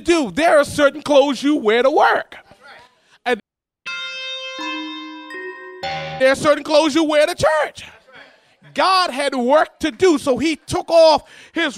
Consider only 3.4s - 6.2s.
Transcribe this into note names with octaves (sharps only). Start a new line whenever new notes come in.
C5 F6
D#4 B5 C6
F#4 A#6
D#2 C#5 G5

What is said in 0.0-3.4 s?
do. There are certain clothes you wear to work, and